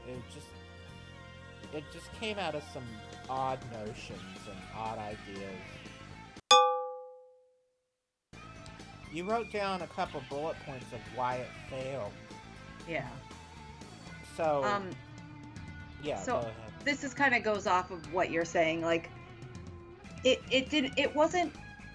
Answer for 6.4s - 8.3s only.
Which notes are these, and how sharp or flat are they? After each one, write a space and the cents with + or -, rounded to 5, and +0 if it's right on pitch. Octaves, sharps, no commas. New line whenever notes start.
B4 +45 G#5 -10 D6 +0